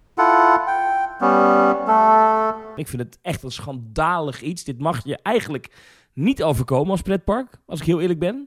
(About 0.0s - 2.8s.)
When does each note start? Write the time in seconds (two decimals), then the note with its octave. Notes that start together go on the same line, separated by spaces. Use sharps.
0.18 E4 F4 A4 F#5
0.67 G5
1.21 G3 B3 C#4
1.87 A3 A4